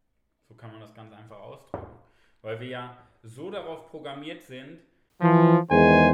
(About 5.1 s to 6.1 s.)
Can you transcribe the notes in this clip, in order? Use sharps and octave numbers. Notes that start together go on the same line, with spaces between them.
E3 F3
E2 D#3 G#3 C5 G#5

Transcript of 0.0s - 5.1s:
So kann man das ganz einfach ausdrücken. Weil wir ja so darauf programmiert sind,